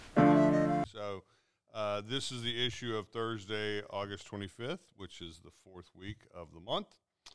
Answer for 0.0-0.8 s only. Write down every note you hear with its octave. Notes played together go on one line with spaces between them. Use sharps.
D3 F3 A3 D4 F5
E5
D#5
F5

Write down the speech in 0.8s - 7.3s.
So, uh, this is the issue of Thursday, August 25th, which is the fourth week of the month.